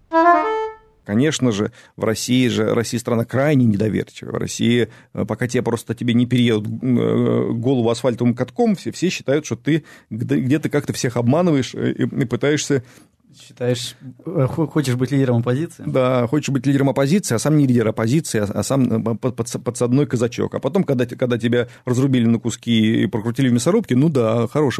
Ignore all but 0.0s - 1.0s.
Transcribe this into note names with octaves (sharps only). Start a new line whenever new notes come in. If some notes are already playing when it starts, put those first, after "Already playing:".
E4
F4
D#4
A4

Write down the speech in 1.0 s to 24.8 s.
конечно же, в России же, Россия страна крайне недоверчивая. В России, э, пока тебе просто тебе не переедут э, голову асфальтовым катком, все, все считают, что ты где-то как-то всех обманываешь и, и пытаешься Считаешь, э, хочешь быть лидером оппозиции? Да, хочешь быть лидером оппозиции, а сам не лидер оппозиции, а сам подсадной казачок. А потом, когда, когда тебя разрубили на куски и прокрутили в мясорубке, ну да, хороший